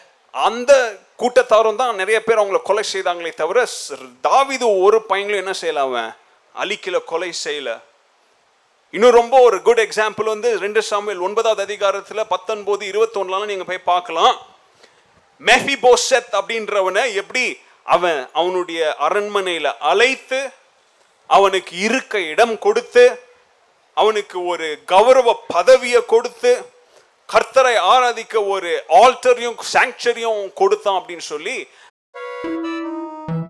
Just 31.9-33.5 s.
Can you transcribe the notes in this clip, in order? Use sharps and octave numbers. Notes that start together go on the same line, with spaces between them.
B4 C#5 F5
E4
D5 B5 E6
D#4
E3 E5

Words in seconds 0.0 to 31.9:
அந்த கூட்டத்தாரும் தான் நிறைய பேர் அவங்கள கொலை செய்தாங்களே தவிர தாவிது ஒரு பையங்களும் என்ன செய்யல அவன்? அழிக்கல கொலை செய்யல. இன்னும் ரொம்ப ஒரு குட் எக்ஸாம்பிள் வந்து ரெண்டு சாமியல் ஒன்பதாவது அதிகாரத்தில் பத்தொன்பது இருபத்தொன்னுலாம் நீங்கள் போய் பார்க்கலாம். மெஃபிபோசெத் அப்படின்றவனை எப்படி அவன் அவனுடைய அரண்மனையில் அழைத்து அவனுக்கு இருக்க இடம் கொடுத்து அவனுக்கு ஒரு கௌரவ பதவியை கொடுத்து கர்த்தரை ஆராதிக்க ஒரு ஆல்டரையும் சாங்க்சரியும் கொடுத்தான் அப்படின்னு சொல்லி